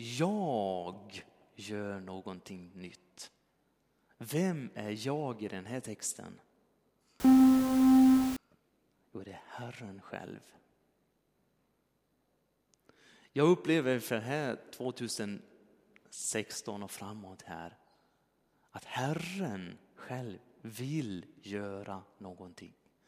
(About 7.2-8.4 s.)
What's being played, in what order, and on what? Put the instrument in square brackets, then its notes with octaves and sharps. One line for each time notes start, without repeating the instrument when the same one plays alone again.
[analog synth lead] C4